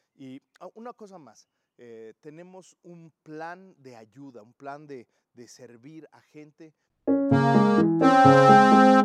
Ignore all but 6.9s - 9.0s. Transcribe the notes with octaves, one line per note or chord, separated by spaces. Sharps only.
C#4
C#3 A#3
G#3
E3
C4 C#4
C#3
G#3
G#3